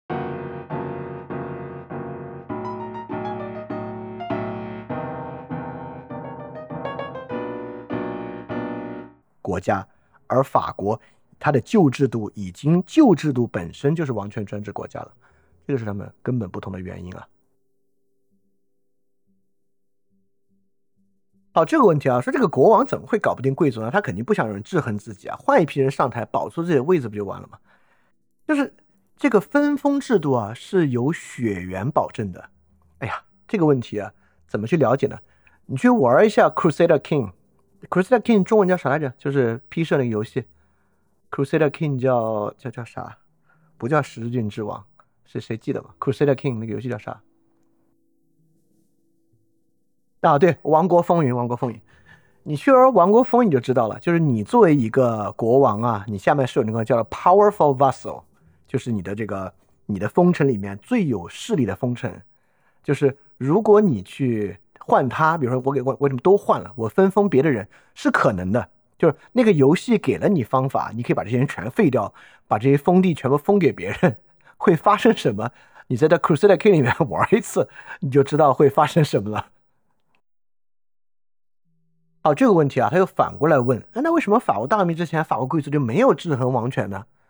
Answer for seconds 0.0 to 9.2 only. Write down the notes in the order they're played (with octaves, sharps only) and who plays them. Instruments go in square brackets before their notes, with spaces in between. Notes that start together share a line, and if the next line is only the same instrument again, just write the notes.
[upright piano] G1 F2 C#3 F#3 A#3 F#5
G1 F2 C#3 F#3 A#3 A5
G1 F2 C#3 F#3 A#3
G1 F2 C#3 F#3 A#3
B1 A2 F#3 B5
B5
A#5
A#5
B1 A2 F#3 A5
G#5
D5
D#5
B1 A2 F#3 D#5
F5
B1 A2 F#3 E5
F#1 E2 C3 D#3 D#5
F#1 E2 C3 D#3
F#1 E2 C3 D#3 D5
C#5
D5
D#5
F#1 E2 C3 D#3 D5
C#5
C#5
C5
B1 A#2 F#3 B3 D4 B4
B1 A#2 F#3 B3 D4
B1 A#2 F#3 B3 D4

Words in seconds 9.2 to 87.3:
国家，而法国它的旧制度已经旧制度本身就是王权专制国家了，这个是他们根本不同的原因啊。好，这个问题啊，说这个国王怎么会搞不定贵族呢？他肯定不想有人制衡自己啊，换一批人上台保住自己的位子不就完了吗？就是这个分封制度啊是有血缘保证的。哎呀，这个问题啊。怎么去了解呢？你去玩一下 Crusader King，Crusader King 中文叫啥来着？就是批社那个游戏。Crusader King 叫叫叫啥？不叫十字军之王，是谁记得吗？Crusader King 那个游戏叫啥？啊，对，王国风云，王国风云。你去玩王国风你就知道了，就是你作为一个国王啊，你下面是有那个叫做 powerful vassal，就是你的这个你的封臣里面最有势力的封臣，就是如果你去换他，比如说我给我为什么都换了，我分封别的人是可能的，就是那个游戏给了你方法，你可以把这些人全废掉，把这些封地全部封给别人，会发生什么？你在这 Crusader King 里面玩一次，你就知道会发生什么了。好，这个问题啊，他又反过来问：那为什么法国大革命之前，法国贵族就没有制衡王权呢？